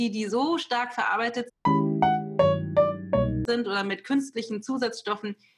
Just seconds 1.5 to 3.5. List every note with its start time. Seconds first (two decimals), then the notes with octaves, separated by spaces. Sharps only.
1.65 D#3 G#3 C#4 E4 G4 B5
2.02 F#5
2.39 G2 D#3 F#3 C#5
2.77 D5
3.12 C2 B2 G3 A#3 D#4 C#5